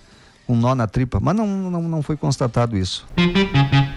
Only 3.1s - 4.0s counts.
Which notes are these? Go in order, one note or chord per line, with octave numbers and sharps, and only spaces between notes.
F3
G3
C#3
C#3